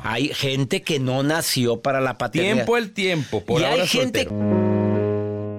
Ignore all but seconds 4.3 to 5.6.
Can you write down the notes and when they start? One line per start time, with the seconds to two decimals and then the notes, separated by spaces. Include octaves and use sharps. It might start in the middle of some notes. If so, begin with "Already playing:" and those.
Already playing: G#2
4.40 G#3
4.51 F#3
4.94 G#3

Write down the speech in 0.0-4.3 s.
Hay gente que no nació para la paternidad. Tiempo el tiempo, por y ahora hay gente soltero.